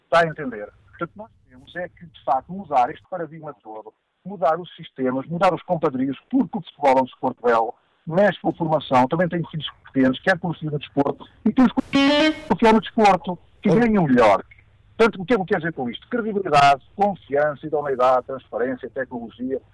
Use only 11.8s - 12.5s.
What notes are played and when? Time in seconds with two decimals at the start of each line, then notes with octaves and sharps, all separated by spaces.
11.95 C#4
12.08 D4
12.20 D#4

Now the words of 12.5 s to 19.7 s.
confiar no desporto, que ganhem melhor. Portanto, o que é que quer dizer com isto? Credibilidade, confiança, idoneidade, transparência, tecnologia,